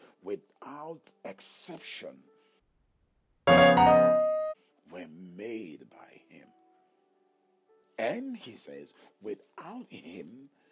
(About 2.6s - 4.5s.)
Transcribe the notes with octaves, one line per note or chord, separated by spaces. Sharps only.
C#3 F3 B3 C#5 F5
C#5 F5
F#5 A#5
D#5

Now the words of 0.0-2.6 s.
without exception